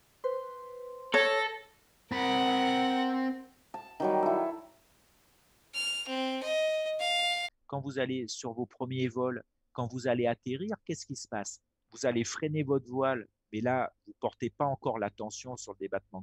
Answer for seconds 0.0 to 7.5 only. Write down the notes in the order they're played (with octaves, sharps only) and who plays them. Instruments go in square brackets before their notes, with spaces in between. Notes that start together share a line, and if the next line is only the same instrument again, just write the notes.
[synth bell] B4 C5 C6
[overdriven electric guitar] A4 [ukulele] C#5 [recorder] A#6
[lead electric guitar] C4 B5 [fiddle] A#4 F#5
[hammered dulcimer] A5
D#3 F#3 G3
E4 A4
[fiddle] F6
C4
D#5
F5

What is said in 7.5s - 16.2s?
quand vous allez sur vos premiers vols, quand vous allez atterrir, qu'est-ce qui se passe? Vous allez freiner votre voile, mais là, vous portez pas encore l'attention sur le débattement